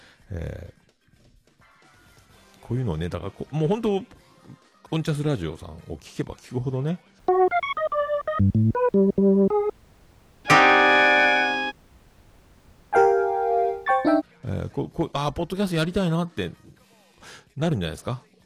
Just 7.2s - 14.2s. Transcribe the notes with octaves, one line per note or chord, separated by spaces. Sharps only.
F#4
F5
C#6
D#5
D5
D#5
G2
A2
B4
G3
G3
G#4
C4 D#4 G4 D5 F#5 G#5
G4 A#4 F5 G5 G#5
C5 G5 C#6 A6
D4 D#4 E5 G5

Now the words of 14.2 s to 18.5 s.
えー、こ、こ、ああ、ポッドキャストやりたいなって、なるんじゃないですか？